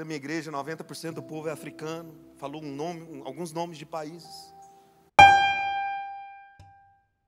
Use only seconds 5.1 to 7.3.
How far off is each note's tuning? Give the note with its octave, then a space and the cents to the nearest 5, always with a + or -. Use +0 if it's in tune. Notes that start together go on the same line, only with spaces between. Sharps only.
G5 +20